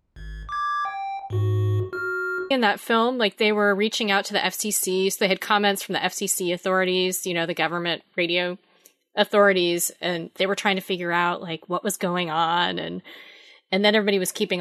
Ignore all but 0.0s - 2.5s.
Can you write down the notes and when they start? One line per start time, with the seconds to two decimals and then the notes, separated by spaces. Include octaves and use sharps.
0.16 G#1
0.49 D6 G#6
0.85 G5
1.30 G#2 F#4
1.93 F#4 F6